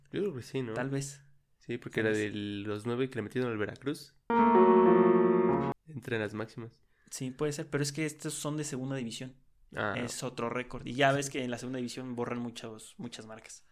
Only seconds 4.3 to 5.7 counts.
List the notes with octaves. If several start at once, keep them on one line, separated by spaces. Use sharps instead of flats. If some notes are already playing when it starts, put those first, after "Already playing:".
Already playing: A#3
A3
F#3
F3
C#3